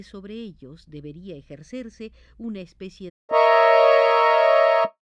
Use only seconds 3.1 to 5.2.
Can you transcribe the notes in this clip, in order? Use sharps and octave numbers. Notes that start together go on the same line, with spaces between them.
A#4 C#5 D#5 E5 A#5